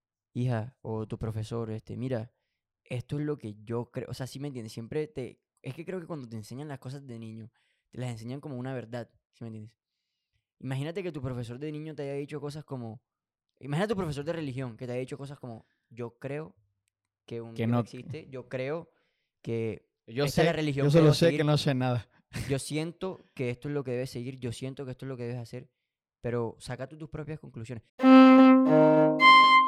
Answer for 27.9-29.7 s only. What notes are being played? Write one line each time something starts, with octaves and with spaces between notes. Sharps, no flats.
C4
D#3
C6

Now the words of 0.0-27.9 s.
hija, o tu profesor, este, mira, esto es lo que yo creo, o sea, sí me entiendes, siempre te, es que creo que cuando te enseñan las cosas de niño, te las enseñan como una verdad, ¿sí me entiendes? Imagínate que tu profesor de niño te haya dicho cosas como, imagínate tu profesor de religión que te haya dicho cosas como, yo creo que un Que no- existe, yo creo que Yo esta es la sé, religión yo solo sé seguir. que no sé nada. yo siento que esto es lo que debes seguir, yo siento que esto es lo que debes hacer, pero saca tú tus propias conclusiones.